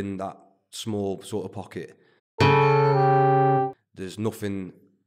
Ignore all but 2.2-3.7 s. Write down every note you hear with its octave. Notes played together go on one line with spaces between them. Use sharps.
C#3 A4
G4